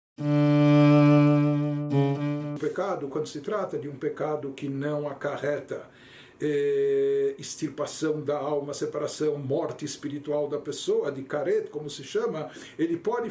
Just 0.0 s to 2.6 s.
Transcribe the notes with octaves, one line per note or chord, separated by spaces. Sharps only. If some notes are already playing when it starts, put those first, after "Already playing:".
D3
C#3
D3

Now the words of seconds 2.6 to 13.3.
pecado, quando se trata de um pecado que não acarreta eh, extirpação da alma, separação, morte espiritual da pessoa, de caret, como se chama, ele pode